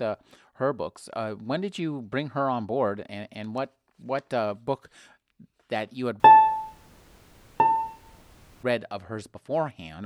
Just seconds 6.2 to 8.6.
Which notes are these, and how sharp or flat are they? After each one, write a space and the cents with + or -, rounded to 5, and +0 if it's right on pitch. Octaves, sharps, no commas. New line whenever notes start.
A5 -5
A5 +30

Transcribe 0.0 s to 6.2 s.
uh, her books. Uh, when did you bring her on board, and, and what what uh, book that you had